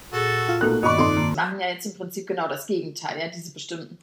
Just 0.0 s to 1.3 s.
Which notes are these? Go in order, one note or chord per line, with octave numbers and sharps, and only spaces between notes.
A#2 F#4 G#4 A4 A6
F4
B2 A3 A#3 D#4 A#4 F#6
G2 B2 D#3 D5 D#5 B5 C#6
F2 D#4 C6
D#3 A#3 D6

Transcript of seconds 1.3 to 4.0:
machen ja jetzt im Prinzip genau das Gegenteil, ja, diese bestimmten.